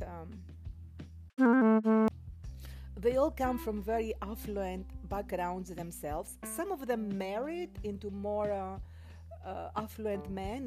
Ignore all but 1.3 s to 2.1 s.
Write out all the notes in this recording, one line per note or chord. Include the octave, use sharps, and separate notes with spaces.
C4
A#3
C4
A3
A3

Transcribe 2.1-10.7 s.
they all come from very affluent backgrounds themselves. Some of them married into more uh, uh, affluent men.